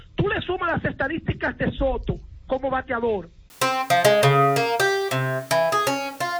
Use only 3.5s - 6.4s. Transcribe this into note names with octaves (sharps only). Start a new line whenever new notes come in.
C4
F3
G#3
C#3
A#3
G4
C3
E3
G#4
C#4
F4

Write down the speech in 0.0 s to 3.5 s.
Tú le sumas las estadísticas de Soto como bateador